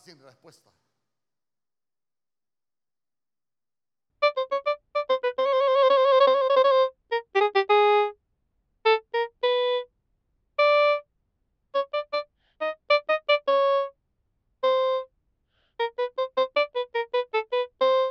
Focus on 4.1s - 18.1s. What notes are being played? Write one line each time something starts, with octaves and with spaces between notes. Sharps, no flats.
D5
C5
C#5
D5
D5
C5
B4
C5
C#5
C5
C#5
C5
C#5
C5
C#5
C5
C#5
C5
C#5
C5
C#5
C5
C#5
C5
C#5
C5
A#4
G4
G#4
G4
G#4
A4
A#4
B4
D5
C#5
D5
D5
D#5
D5
D#5
D5
C#5
C5
A#4
B4
C5
C5
D5
B4
A#4
B4
A4
B4
C5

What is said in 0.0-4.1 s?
sin respuesta.